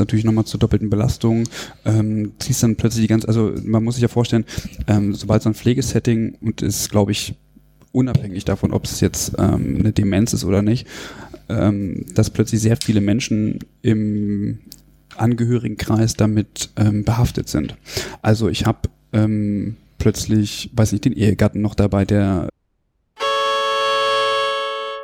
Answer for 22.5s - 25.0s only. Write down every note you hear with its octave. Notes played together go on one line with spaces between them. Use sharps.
A4 C#5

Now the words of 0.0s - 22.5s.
es natürlich nochmal zur doppelten Belastung. Ähm, ziehst dann plötzlich die ganze, also man muss sich ja vorstellen, ähm, sobald so ein Pflegesetting und ist, glaube ich, unabhängig davon, ob es jetzt ähm, eine Demenz ist oder nicht, ähm, dass plötzlich sehr viele Menschen im Angehörigenkreis damit ähm, behaftet sind. Also ich habe ähm, plötzlich, weiß nicht, den Ehegatten noch dabei, der